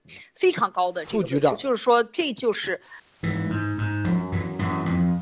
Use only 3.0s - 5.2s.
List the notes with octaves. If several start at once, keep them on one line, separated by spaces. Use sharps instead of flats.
G#2 E3
G#2
G#2
F#2 F3
F#2 E3
F#2 E3
F2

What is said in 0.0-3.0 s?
非常高的副局长，就是说这就是